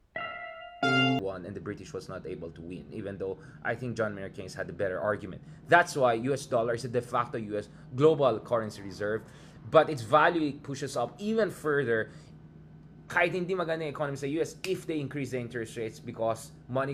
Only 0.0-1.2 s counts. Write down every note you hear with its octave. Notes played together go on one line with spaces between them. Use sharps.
E5 F5 E6
C3 C#4 A4 F5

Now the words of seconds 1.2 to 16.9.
won and the British was not able to win, even though I think John Maynard Keynes had the better argument. That's why US dollar is a de facto US global currency reserve, but its value pushes up even further kahit hindi maganda yung economy sa US if they increase the interest rates because money